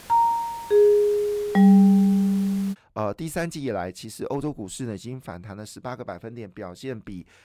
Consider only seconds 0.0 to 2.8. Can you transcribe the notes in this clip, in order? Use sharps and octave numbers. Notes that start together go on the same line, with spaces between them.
A#5
G#4
G3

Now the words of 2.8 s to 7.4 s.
呃，第三季以来，其实欧洲股市呢已经反弹了十八个百分点，表现比